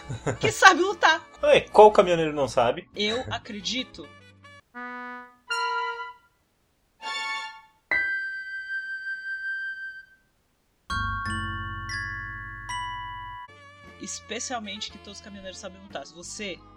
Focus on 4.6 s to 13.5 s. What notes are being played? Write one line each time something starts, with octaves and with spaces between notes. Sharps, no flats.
B3
A#4 B5 F6
A5 C#6 F6 A6 C#7
G6 B6
G1 D2 C#6 F6 G6
F#1 A2 A6 F#7
G#6 A6 B6
B5 B6 F#7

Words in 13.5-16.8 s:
especialmente, que todos os caminhoneiros sabem lutar. Se você